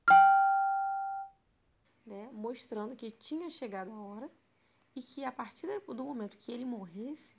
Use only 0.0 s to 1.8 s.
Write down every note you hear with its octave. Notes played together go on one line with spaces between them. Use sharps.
G5 F6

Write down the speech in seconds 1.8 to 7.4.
né? mostrando que tinha chegado a hora e que a partir do momento que ele morresse,